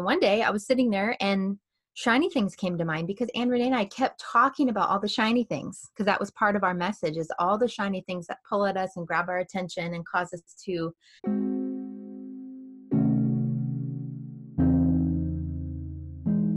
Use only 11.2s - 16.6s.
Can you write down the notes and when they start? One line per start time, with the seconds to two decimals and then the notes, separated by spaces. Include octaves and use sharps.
11.24 G#3 C4 F#4
12.91 C3 D#3 A3 C#4 F#4
14.58 E2 C#3 E3 C4 D#4
16.26 E3 G#3 D#4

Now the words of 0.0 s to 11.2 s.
And one day I was sitting there and shiny things came to mind because Anne Renee and I kept talking about all the shiny things because that was part of our message is all the shiny things that pull at us and grab our attention and cause us to